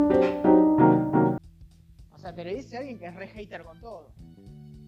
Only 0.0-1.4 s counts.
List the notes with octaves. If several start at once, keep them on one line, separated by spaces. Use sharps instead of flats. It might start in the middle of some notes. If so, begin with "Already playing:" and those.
Already playing: D4
F#3 C4 G4
F#3 C4 D#4 G4
C3 D#3 F#3 A#3
C3 D#3 F#3 A#3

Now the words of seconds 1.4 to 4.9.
O sea, pero dice alguien que es re hater con todo.